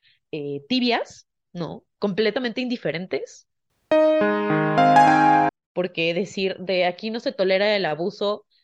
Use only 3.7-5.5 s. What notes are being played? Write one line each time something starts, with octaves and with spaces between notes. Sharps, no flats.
D#4 D#5
G#3
D#3
C4 F5
G#5
D#4 G5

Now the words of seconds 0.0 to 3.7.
eh, tibias, ¿no? Completamente indiferentes,